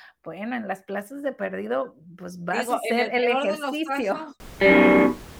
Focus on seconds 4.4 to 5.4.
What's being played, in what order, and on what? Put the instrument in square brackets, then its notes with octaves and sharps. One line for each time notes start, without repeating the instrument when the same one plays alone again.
[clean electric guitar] G3
F#2
D#3
B2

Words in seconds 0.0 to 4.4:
Bueno, en las plazas de perdido, pues vas a hacer el, ejercicio.